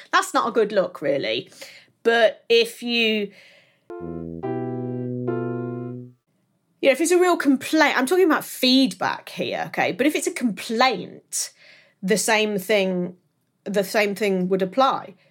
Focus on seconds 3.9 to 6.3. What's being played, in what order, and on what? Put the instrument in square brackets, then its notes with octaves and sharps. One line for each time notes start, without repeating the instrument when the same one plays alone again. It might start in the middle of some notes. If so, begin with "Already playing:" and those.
Already playing: [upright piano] F4 A4
[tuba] E2
[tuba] B2 [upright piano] E4 G4
[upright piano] F4 A4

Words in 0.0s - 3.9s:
That's not a good look, really. But if you,